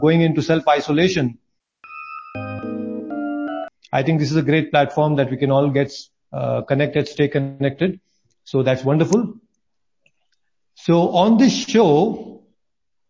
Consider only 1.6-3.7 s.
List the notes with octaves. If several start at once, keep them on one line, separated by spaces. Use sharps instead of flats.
D#6 E6
G#2 C4 D#5 G5 D#6
A3 B3 D#4
D4 F5
E5 F#5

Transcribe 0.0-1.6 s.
going into self-isolation,